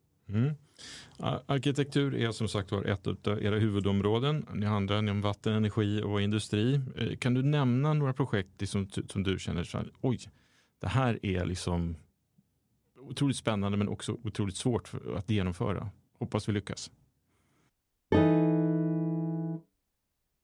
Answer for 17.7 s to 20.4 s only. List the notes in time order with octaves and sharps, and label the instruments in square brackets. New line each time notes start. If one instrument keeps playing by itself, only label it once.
[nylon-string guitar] E3 D#4 A4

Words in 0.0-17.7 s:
Mm. Arkitektur är som sagt var ett av era huvudområden. Ni handlar om vatten, energi och industri. Eh, kan du nämna några projekt liksom som, som du känner, oj, det här är liksom otroligt spännande men också otroligt svårt att genomföra. Hoppas vi lyckas.